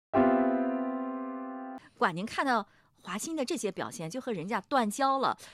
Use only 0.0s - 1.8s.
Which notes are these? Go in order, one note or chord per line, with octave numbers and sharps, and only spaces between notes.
B3 C4 F4 G4 E5